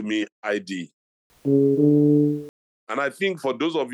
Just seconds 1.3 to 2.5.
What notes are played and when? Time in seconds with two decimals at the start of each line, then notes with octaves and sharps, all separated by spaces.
1.46 C#3
1.77 D3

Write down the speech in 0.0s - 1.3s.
me, ID.